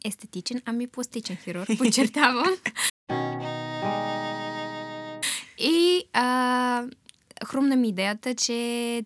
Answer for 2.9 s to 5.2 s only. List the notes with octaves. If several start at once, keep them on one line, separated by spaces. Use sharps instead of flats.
B2 D#3 C#4
D#4
G3 G#3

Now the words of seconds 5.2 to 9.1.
и а, хрумна ми идеята, че